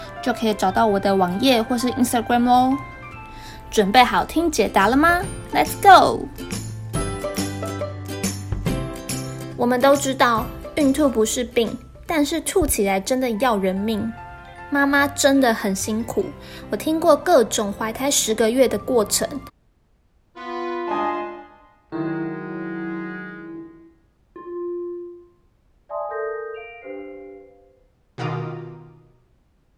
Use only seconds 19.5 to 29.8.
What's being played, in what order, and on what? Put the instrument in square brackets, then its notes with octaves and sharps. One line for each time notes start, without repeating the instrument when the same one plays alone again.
[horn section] B3 B4 [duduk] F4
[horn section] D4 C6 [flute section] D#5 D#6 [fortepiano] G#5 A5
[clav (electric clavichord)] D#3 [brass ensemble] F#3 [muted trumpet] G#3 [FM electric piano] E4
[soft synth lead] F4
[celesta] D5 E5 G#5 A5 C6 D#6
A4 A#4 D#6 G6 A#6
F5 D7 F7
D4 G4 B4 C5 F5 C7
[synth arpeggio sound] B2 D#3 F4 A#5 D6 D#6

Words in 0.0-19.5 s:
就可以找到我的网页或是 Instagram 哦。准备好听解答了吗？Let's go！我们都知道孕吐不是病，但是吐起来真的要人命。妈妈真的很辛苦，我听过各种怀胎十个月的过程，